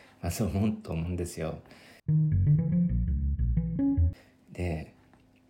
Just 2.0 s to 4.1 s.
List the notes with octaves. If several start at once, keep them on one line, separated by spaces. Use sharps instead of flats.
D#3
F#1
D3
E3
F3
A#1
C#2
A#1
E3
C#4
E2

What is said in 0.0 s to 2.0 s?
まあそう思うと思うんですよ。